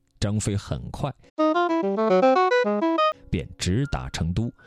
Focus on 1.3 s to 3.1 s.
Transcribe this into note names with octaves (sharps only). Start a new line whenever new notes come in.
D#4
F4
E4
G3
A3
F#3
C4
F#4
B4
G#3
E4
D#5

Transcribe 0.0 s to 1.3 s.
张飞很快